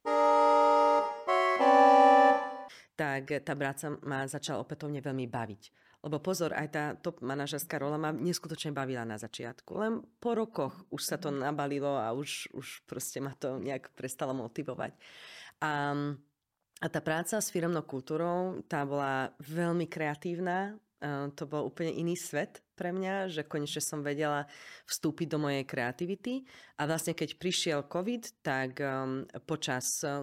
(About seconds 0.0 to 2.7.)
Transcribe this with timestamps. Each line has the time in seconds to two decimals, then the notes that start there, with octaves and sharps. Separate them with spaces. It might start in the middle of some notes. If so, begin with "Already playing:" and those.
0.06 D4 G#4 A#4 A#5
1.28 F#4 C#5 E5 C6
1.60 C4 C#4 B4 D5 A5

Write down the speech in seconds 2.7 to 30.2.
tak tá práca ma začala opätovne veľmi baviť. Lebo pozor, aj tá top manažerská rola ma neskutočne bavila na začiatku. Len po rokoch už sa to nabalilo a už, už proste ma to nejak prestalo motivovať. A a tá práca s firmnou kultúrou, tá bola veľmi kreatívna. To bol úplne iný svet pre mňa, že konečne som vedela vstúpiť do mojej kreativity. A vlastne keď prišiel COVID, tak um, počas